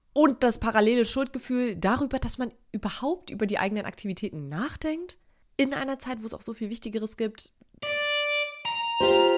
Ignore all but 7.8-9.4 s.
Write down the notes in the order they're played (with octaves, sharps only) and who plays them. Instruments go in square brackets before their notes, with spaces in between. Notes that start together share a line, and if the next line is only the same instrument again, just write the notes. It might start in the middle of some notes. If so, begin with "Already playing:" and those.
[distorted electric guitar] D5
A#5
[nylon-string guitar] F4 G4 C5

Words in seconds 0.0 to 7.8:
und das parallele Schuldgefühl darüber, dass man überhaupt über die eigenen Aktivitäten nachdenkt, in einer Zeit, wo es auch so viel Wichtigeres gibt,